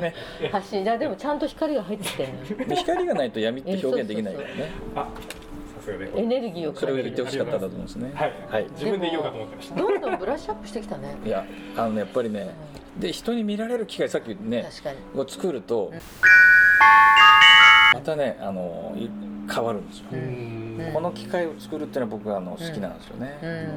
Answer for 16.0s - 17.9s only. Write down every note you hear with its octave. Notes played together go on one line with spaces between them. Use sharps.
F#6 G#6 A#6 D7
A5 C#6 A6 C7
D#6 G#6 A#6 C7 F7
A#6 B6 C#7 F7 F#7
E6 F6 G#6 C7 C#7